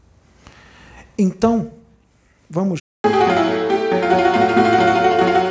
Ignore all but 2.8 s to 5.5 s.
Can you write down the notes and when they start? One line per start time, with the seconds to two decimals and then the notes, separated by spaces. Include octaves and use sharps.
3.04 A2 G#4
3.13 G4
3.21 F#4
3.27 F#3 F4
3.37 E4
3.48 A3
3.69 A3 G4
3.92 F#3
4.02 F4
4.10 F#3 F#4
4.18 F4
4.25 F#4
4.34 A2 F4
4.41 F#4
4.49 F4
4.56 A2 F#4
4.65 F4
4.73 F#4
4.78 F#3 F4
4.87 F#4
4.95 F4
5.00 A3 F#4
5.11 F4
5.19 F#3 F#4
5.27 F4
5.35 F#4